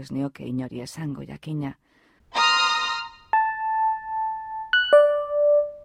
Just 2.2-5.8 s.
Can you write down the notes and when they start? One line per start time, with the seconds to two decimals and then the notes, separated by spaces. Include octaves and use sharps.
2.36 A#5 C6 D#6 F6
3.33 A5
4.73 F#6
4.93 D5